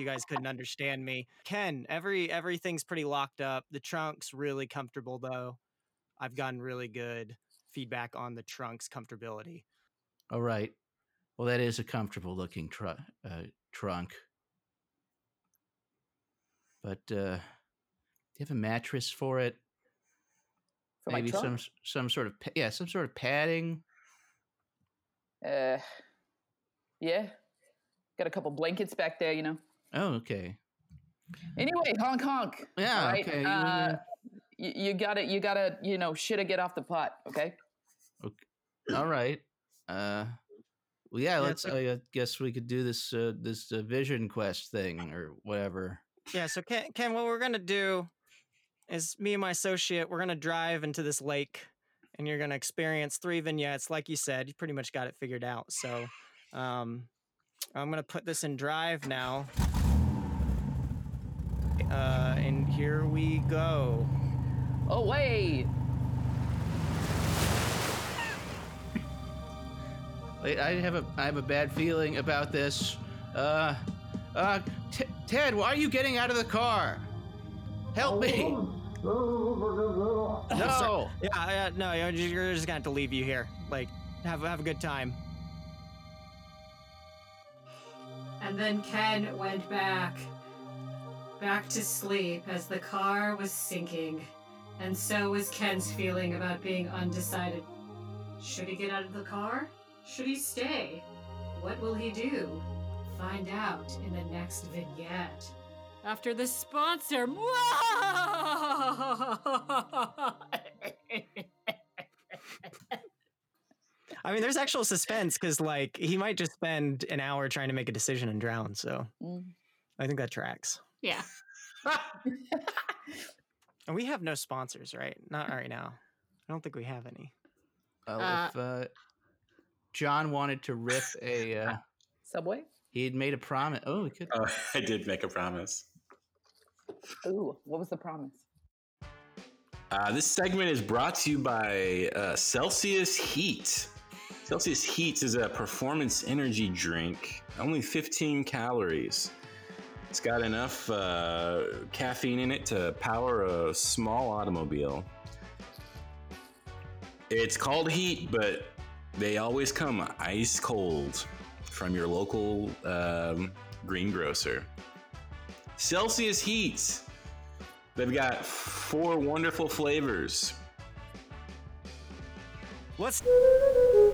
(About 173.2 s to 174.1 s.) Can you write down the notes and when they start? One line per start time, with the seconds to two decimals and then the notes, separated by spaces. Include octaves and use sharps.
173.26 B4
173.41 C5
173.60 C#5
173.73 B4
173.93 G#4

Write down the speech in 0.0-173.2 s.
you guys couldn't understand me. Ken, every everything's pretty locked up. The trunk's really comfortable though. I've gotten really good feedback on the trunk's comfortability. All right. Well, that is a comfortable looking tru- uh, trunk. But uh, do you have a mattress for it? For my Maybe trunk? some some sort of yeah, some sort of padding. Uh, yeah. Got a couple blankets back there, you know. Oh, okay. Anyway, honk honk. Yeah, all right? okay, you- Uh, you, you gotta, you gotta, you know, shit or get off the pot. Okay. Okay. All right. Uh, well, yeah. Let's. so- I guess we could do this. Uh, this uh, vision quest thing or whatever. Yeah, so Ken, Ken, what we're gonna do is me and my associate, we're gonna drive into this lake, and you're gonna experience three vignettes. Like you said, you pretty much got it figured out. So, um, I'm gonna put this in drive now. Uh, and here we go. Oh wait. I, I have a. I have a bad feeling about this. Uh, uh, T- Ted, why are you getting out of the car? Help me! No. Yeah, yeah, uh, no, you're just, you're just gonna have to leave you here. Like, have have a good time. And then Ken went back, back to sleep as the car was sinking. And so was Ken's feeling about being undecided. Should he get out of the car? Should he stay? What will he do? Find out in the next vignette. After the sponsor. I mean, there's actual suspense because, like, he might just spend an hour trying to make a decision and drown. So, Mm. I think that tracks. yeah. And we have no sponsors, right? Not right now. I don't think we have any. Uh, if uh, John wanted to rip a, uh, Subway. he had made a promise. Oh, we could. Oh, I did make a promise. Ooh, what was the promise? Uh, this segment is brought to you by uh, Celsius Heat. Celsius Heat is a performance energy drink, only 15 calories. It's got enough uh, caffeine in it to power a small automobile. It's called Heat, but they always come ice cold from your local um, greengrocer. Celsius Heat. They've got four wonderful flavors. Let's